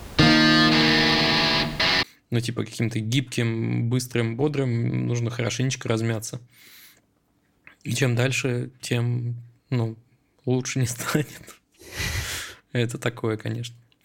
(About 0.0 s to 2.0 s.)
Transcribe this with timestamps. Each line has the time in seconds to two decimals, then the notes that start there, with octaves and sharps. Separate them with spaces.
0.19 D#3 F3 A#3
0.72 D2 E3
1.80 F#2 E3